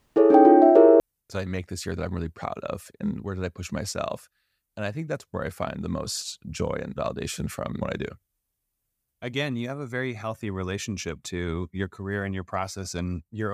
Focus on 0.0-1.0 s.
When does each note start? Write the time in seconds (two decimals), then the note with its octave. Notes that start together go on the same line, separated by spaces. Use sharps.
0.16 E4 G#4 A4 C#5
0.30 C#4 D#4 C#5 G5
0.45 F4
0.62 E5
0.75 E4 G4 G#4 A#4 C#5